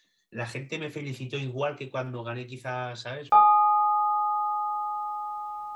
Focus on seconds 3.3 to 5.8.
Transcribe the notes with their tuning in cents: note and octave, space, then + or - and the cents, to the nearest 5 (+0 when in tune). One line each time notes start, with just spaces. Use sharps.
G#5 +20 D#6 -10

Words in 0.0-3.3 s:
la gente me felicitó igual que cuando gané quizás, ¿sabes?